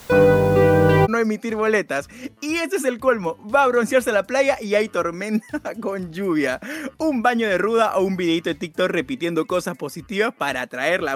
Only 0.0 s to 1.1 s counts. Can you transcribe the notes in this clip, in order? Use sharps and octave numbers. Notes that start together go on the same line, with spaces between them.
G1 G2 D#3 B4
G4
G4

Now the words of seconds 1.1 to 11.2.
no emitir boletas. Y ese es el colmo. Va a broncearse a la playa y hay tormenta con lluvia. Un baño de ruda o un videito de TikTok repitiendo cosas positivas para atraer la